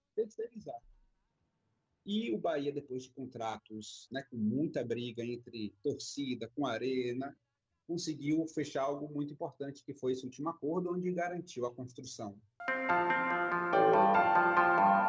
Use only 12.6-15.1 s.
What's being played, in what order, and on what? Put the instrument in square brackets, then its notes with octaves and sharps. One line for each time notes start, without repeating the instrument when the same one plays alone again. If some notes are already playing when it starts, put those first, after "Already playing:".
Already playing: [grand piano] F5
[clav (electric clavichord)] C4
[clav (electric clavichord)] F3 [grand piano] F5 A5
[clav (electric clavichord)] C4
F3
F3
[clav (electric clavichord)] A1 [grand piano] D5 G5
[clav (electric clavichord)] G2
[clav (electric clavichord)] F3 [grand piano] F5 A5
[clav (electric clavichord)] F3
[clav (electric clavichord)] F3 [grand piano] G5 C6
[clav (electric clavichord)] G2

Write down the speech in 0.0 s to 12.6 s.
terceirizar. E o Bahia, depois de contratos né, com muita briga entre torcida com a Arena, conseguiu fechar algo muito importante, que foi esse último acordo, onde garantiu a construção